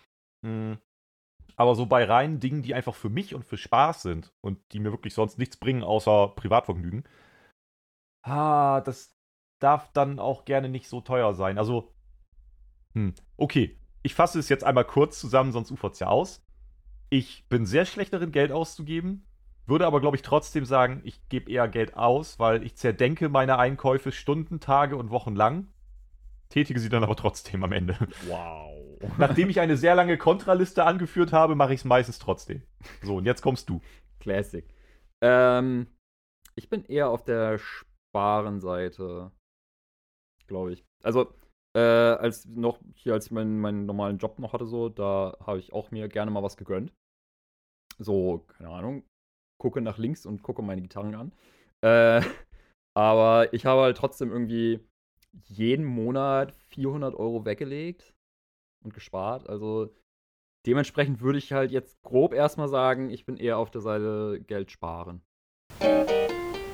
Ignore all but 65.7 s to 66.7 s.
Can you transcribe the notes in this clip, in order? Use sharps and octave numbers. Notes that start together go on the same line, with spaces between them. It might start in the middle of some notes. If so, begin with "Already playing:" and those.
G3 A#3 C#4 D#4
G3 G4 A#4 D#5 F#5
F4
G4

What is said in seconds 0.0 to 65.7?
Hm. Aber so bei reinen Dingen, die einfach für mich und für Spaß sind und die mir wirklich sonst nichts bringen, außer Privatvergnügen, ah, das darf dann auch gerne nicht so teuer sein. Also, hm, okay, ich fasse es jetzt einmal kurz zusammen, sonst ufert es ja aus. Ich bin sehr schlecht darin, Geld auszugeben, würde aber, glaube ich, trotzdem sagen, ich gebe eher Geld aus, weil ich zerdenke meine Einkäufe Stunden, Tage und Wochen lang, tätige sie dann aber trotzdem am Ende. Wow. Nachdem ich eine sehr lange Kontraliste angeführt habe, mache ich es meistens trotzdem. So, und jetzt kommst du. Classic. Ähm, ich bin eher auf der Sparenseite, glaube ich. Also, äh, als noch hier, als ich meinen, meinen normalen Job noch hatte, so, da habe ich auch mir gerne mal was gegönnt. So, keine Ahnung, gucke nach links und gucke meine Gitarren an. Äh, aber ich habe halt trotzdem irgendwie jeden Monat 400 Euro weggelegt und gespart. Also dementsprechend würde ich halt jetzt grob erstmal sagen, ich bin eher auf der Seite Geld sparen.